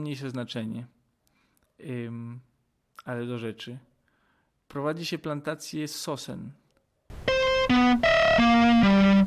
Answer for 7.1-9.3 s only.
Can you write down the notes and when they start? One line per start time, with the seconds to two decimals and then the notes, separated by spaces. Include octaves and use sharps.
7.28 C5
7.70 B3
8.04 D#5 E5
8.38 A#3
8.83 G3